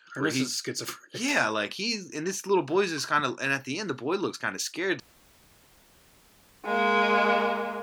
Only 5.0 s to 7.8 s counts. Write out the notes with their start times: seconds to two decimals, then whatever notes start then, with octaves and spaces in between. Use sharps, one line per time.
6.66 G#3 A#3